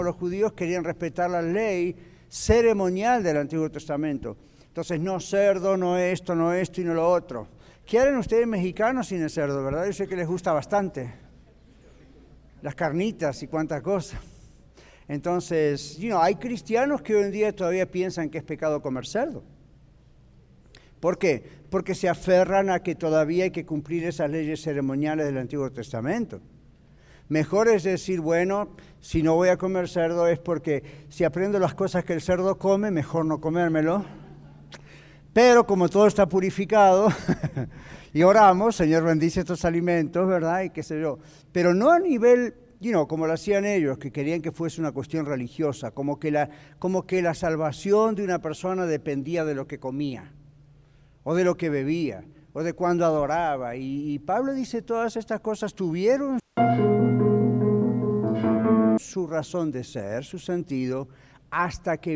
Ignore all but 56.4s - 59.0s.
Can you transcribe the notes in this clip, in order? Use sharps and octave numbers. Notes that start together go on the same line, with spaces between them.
B2 F5
G#3
B2
G#3
B2
G#3
B2
G#3
A2
A2
A3